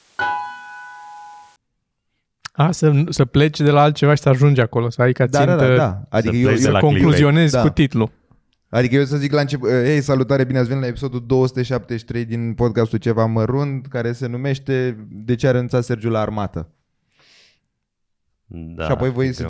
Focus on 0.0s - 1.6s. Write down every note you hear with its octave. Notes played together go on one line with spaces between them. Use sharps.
G#5 B5 F#6